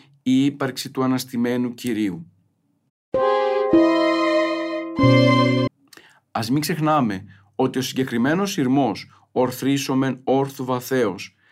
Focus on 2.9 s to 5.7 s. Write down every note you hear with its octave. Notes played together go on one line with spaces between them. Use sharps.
G4 G#4 C5
E4 D#5 C6
B2 C#4 C5 D5 C6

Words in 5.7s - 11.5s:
Ας μην ξεχνάμε ότι ο συγκεκριμένος ηρμός «ορθρίσομεν όρθου βαθέως»